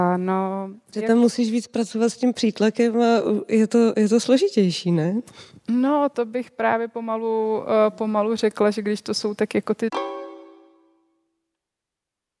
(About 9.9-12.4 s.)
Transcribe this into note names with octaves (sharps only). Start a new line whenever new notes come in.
E4 G4 C#5